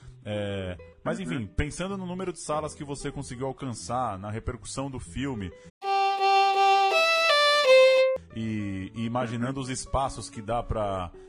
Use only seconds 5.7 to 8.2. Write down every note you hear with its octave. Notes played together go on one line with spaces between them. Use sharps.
G4
G4
G4
E5
D5
C5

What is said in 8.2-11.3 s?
e, e imaginando uhum. os espaços que dá para